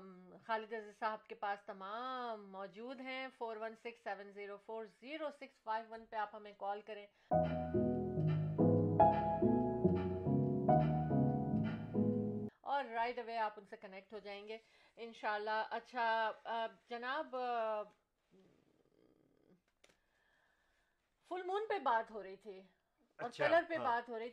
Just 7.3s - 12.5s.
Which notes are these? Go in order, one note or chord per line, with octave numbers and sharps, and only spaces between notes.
E2 D#5 F#5
B2 G#3
G#1
G#2 E3 G#3 B3
C#2 E5 G#5
B2 A3
F#2
C#3 G#3 B3
D#2 D#5 F#5
C#3 G#3 B3
A1
A2 G#3 B3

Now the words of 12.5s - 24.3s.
اور رائٹ اوے آپ ان سے کنیکٹ ہو جائیں گے انشاءاللہ اچھا جناب فل مون پہ بات ہو رہی تھی اور اچھا، کلر پہ ہاں۔ بات ہو رہی